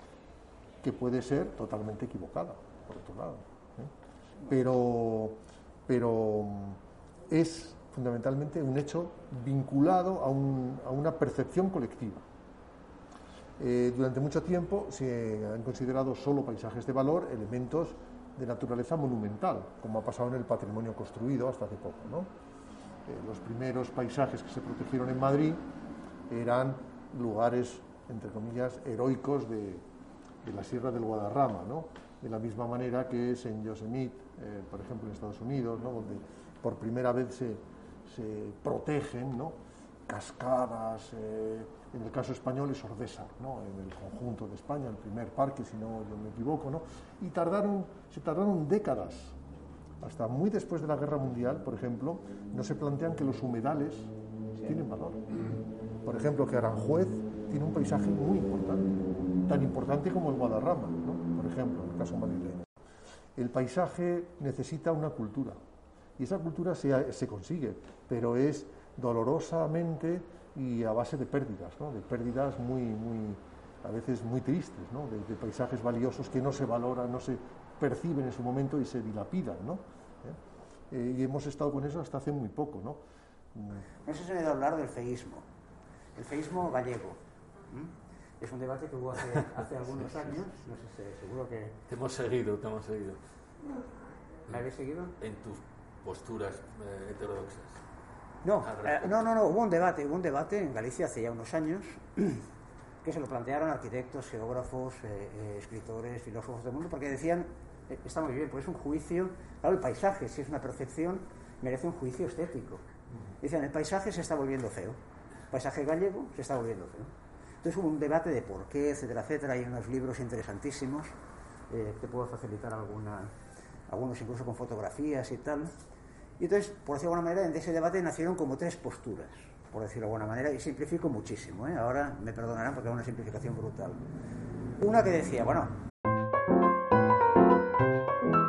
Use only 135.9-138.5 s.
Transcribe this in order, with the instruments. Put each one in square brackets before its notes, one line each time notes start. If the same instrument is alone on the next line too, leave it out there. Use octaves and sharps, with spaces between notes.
[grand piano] A2 [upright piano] C5 C6
[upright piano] C#5 C#6
[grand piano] F#3 A3 C4 F4
[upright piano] C5 C6
[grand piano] A2 [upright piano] B4 B5
[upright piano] B5
A#4 A#5
[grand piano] F#3 A3 C4 F4
[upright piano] B4 B5
B5
[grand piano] C3 [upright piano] C5 C6
[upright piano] C#5 C#6
[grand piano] E3 G#3 B3
[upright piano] E6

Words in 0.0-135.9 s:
que puede ser totalmente equivocada, por otro lado. ¿eh? Pero pero es fundamentalmente un hecho vinculado a, una percepción colectiva. Eh, durante mucho tiempo se han considerado solo paisajes de valor elementos de naturaleza monumental, como ha pasado en el patrimonio construido hasta hace poco. Eh, los primeros paisajes que se protegieron en Madrid eran lugares, entre comillas, heroicos de, la Sierra del Guadarrama, de la misma manera que es en Yosemite, eh, por ejemplo en Estados Unidos, donde por primera vez se, se protegen cascadas, eh, en el caso español es Ordesa, ¿no? en el conjunto de España, el primer parque, si no yo me equivoco, ¿no? y tardaron, se tardaron décadas, hasta muy después de la Guerra Mundial, por ejemplo, no se plantean que los humedales tienen valor. Por ejemplo, que Aranjuez tiene un paisaje muy importante, tan importante como el Guadarrama, ¿no? Por ejemplo, en el caso madrileño. El paisaje necesita una cultura Y esa cultura se, se consigue, pero es dolorosamente y a base de pérdidas, ¿no? de pérdidas muy, muy, a veces muy tristes, ¿no? de, paisajes valiosos que no se valoran, no se perciben en su momento y se dilapidan. ¿no? ¿Eh? Eh, y hemos estado con eso hasta hace muy poco. ¿no? No sé si me a hablar del feísmo, el feísmo gallego. Es un debate que hubo hace, hace algunos años, no sé, seguro que... Te hemos seguido, te hemos seguido. ¿Me habéis seguido? En tus posturas eh, heterodoxas. No, no, no, no, hubo un debate, hubo un debate en Galicia hace ya unos años que se lo plantearon arquitectos, geógrafos, eh, eh, escritores, filósofos del mundo, porque decían, eh, está muy bien, pues es un juicio, claro, el paisaje, si es una percepción, merece un juicio estético. Decían, el paisaje se está volviendo feo, el paisaje gallego se está volviendo feo. Entonces hubo un debate de por qué, etcétera, etcétera, hay unos libros interesantísimos, que puedo facilitar alguna, algunos incluso con fotografías y tal. Y entonces, por decirlo de alguna manera, en ese debate nacieron como tres posturas por decirlo de alguna manera, y simplifico muchísimo, ¿eh? ahora me perdonarán porque es una simplificación brutal. Una que decía, bueno,